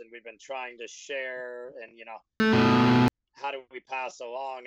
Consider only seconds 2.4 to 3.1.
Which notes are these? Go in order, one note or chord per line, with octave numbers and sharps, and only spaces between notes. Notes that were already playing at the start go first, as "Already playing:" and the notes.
Already playing: A3
B2